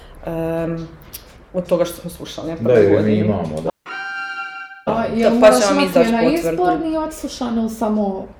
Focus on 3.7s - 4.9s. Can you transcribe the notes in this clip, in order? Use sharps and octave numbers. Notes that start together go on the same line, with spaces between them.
G5 F6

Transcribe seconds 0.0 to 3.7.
em, od toga što smo slušali Da, mi imamo, da.